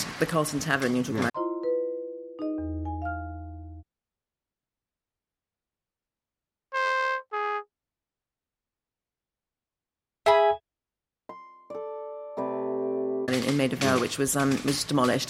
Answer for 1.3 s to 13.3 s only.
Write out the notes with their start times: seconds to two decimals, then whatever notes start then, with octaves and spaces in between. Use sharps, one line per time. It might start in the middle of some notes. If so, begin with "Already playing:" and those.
1.34 E4 F4 C5 D#5 A#5 C6
1.63 B4
2.39 D#4 G#4 D#5
2.58 E2
2.85 G#5
3.02 F5 F6
6.74 C5
7.33 G#4
10.26 G#4 E5 G#5 B5
11.29 C6
11.70 A4 D5
12.37 C3 A3 B4 D5